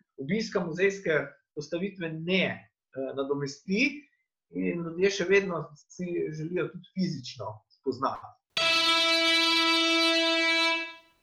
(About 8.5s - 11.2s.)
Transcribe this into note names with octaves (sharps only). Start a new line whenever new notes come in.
E4 E5